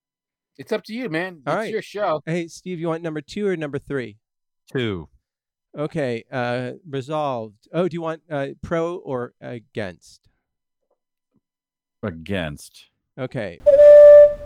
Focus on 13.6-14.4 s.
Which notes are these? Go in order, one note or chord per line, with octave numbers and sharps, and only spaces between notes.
D5
C#5
D5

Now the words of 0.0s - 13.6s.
It's up to you, man. All it's right. your show. Hey, Steve, you want number two or number three? Two. Okay. Uh, resolved. Oh, do you want uh, pro or against? Against. Okay.